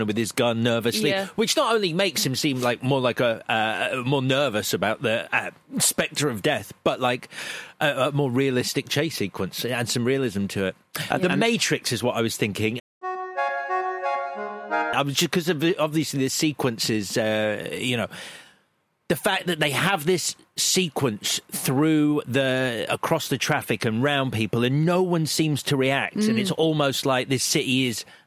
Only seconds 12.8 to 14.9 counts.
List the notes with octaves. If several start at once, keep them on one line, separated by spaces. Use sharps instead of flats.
F#4
C#5 F5 G#5
F#4
C#5 F5 G#5
G#3
D#4 A#4 F5 G#5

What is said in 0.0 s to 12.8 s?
with his gun nervously, Yeah. which not only makes him seem like more like a uh, more nervous about the uh, spectre of death, but like a, a more realistic chase sequence and some realism to it. Uh, the Matrix is what I was thinking.